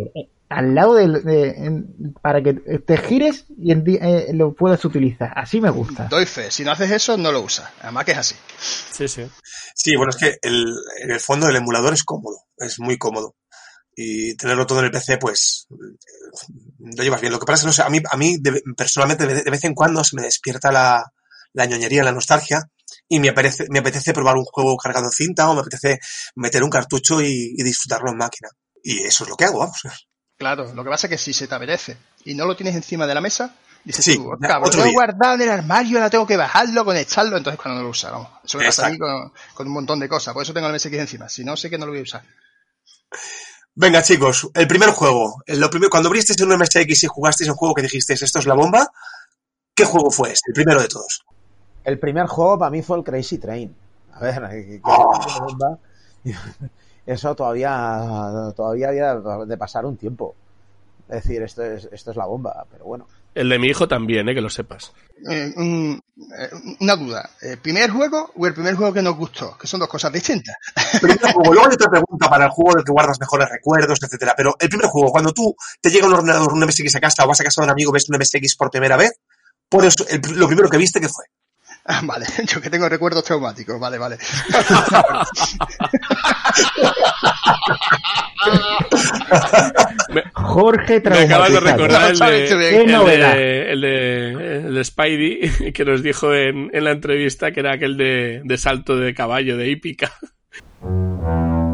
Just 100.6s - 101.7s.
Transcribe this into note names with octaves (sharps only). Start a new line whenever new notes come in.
F#2
E2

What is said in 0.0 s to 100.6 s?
Eh, al lado del, de, en, para que te gires y en, eh, lo puedas utilizar. Así me gusta. Doy fe. Si no haces eso, no lo usas. Además que es así. Sí, sí. Sí, bueno, es que el, en el fondo el emulador es cómodo. Es muy cómodo y tenerlo todo en el PC, pues lo llevas bien. Lo que pasa es que no sé, a mí, a mí de, personalmente de, vez en cuando se me despierta la, la ñoñería, la nostalgia y me apetece, me apetece probar un juego cargado en cinta o me apetece meter un cartucho y, y disfrutarlo en máquina. Y eso es lo que hago, vamos. Claro, lo que pasa es que si se te apetece y no lo tienes encima de la mesa, dices sí, tú, cabrón, lo tengo guardado en el armario, ahora tengo que bajarlo, conectarlo, entonces cuando no lo usa, vamos. Eso me pasa a mí con, con, un montón de cosas, por eso tengo el MSX encima, si no sé que no lo voy a usar. Venga, chicos, el primer juego. Lo primero, cuando abristeis un MSX y jugasteis un juego que dijisteis esto es la bomba, ¿qué juego fue este? El primero de todos. El primer juego para mí fue el Crazy Train. A ver, oh. bomba. Eso todavía, todavía había de pasar un tiempo. Es decir, esto es, esto es la bomba, pero bueno. El de mi hijo también, eh, que lo sepas. Eh, un, eh, una duda. ¿El primer juego o el primer juego que nos gustó? Que son dos cosas distintas. Primer juego, luego hay otra pregunta para el juego del que guardas mejores recuerdos, etcétera. Pero el primer juego, cuando tú te llega un ordenador, un MSX a casa o vas a casa de un amigo, ves un MSX por primera vez, pones el, lo primero que viste, ¿qué fue? Ah, vale, yo que tengo recuerdos traumáticos, vale, vale. Jorge Me acabas de recordar el de, el, de, el, de, el de Spidey que nos dijo en, en la entrevista que era aquel de, de salto de caballo, de hípica,